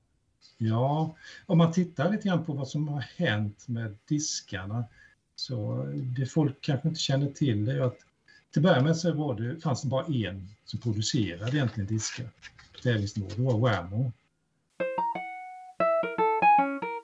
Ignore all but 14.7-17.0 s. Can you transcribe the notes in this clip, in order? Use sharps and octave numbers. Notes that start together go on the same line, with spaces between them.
C5
A#5
F#5
E5
A#4
A4
G#5
C#4
A#4